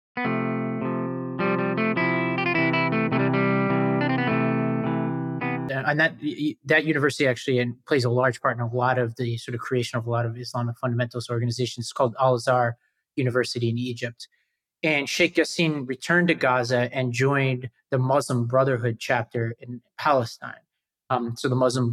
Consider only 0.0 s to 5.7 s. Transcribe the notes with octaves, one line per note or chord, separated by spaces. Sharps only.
B3
C3 F3 A3
C3 F3
C3 F3 G3
G3
A3
C3 F3 E4
G4
F4
C3 E3 E4
E4
A3
C3 E3 G3 A3
G3
C3 E3
D4
C4
B3
C3 E3 A3
C3 E3
C3 E3 B3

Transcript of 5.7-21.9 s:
and that that university actually plays a large part in a lot of the sort of creation of a lot of Islamic fundamentalist organizations. Called Al Azhar University in Egypt. And Sheikh Yassin returned to Gaza and joined the Muslim Brotherhood chapter in Palestine. Um, so the Muslim